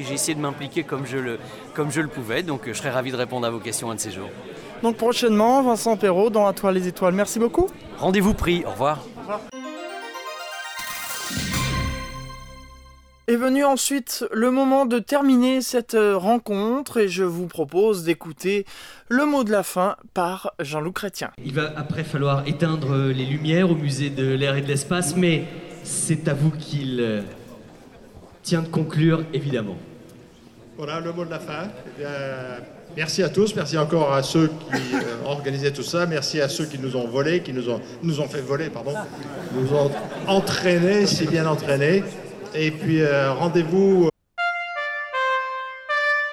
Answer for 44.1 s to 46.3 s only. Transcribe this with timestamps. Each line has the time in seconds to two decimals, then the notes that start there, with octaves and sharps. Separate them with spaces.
44.38 F5
44.76 D5
45.14 C5
45.89 D5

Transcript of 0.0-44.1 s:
j'ai essayé de m'impliquer comme, je le, comme je le pouvais, donc je serais ravi de répondre à vos questions un de ces jours. Donc prochainement, Vincent Perrault dans À toi les étoiles. Merci beaucoup. Rendez-vous pris, au revoir. Au revoir. Est venu ensuite le moment de terminer cette rencontre et je vous propose d'écouter le mot de la fin par Jean-Loup Chrétien. Il va après falloir éteindre les lumières au musée de l'air et de l'espace, mais c'est à vous qu'il euh, tient de conclure évidemment. Voilà le mot de la fin. Eh merci à tous, merci encore à ceux qui euh, ont organisé tout ça, merci à ceux qui nous ont volé, qui nous ont, nous ont fait voler, pardon, nous ont entraînés, si bien entraînés. Et puis euh, rendez-vous